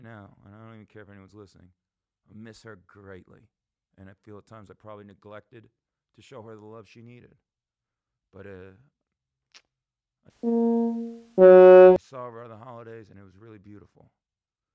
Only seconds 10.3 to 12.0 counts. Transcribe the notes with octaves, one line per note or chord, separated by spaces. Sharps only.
A#3
F#3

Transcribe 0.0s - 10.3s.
it now, and I don't even care if anyone's listening. I miss her greatly. And I feel at times I probably neglected to show her the love she needed. But uh, I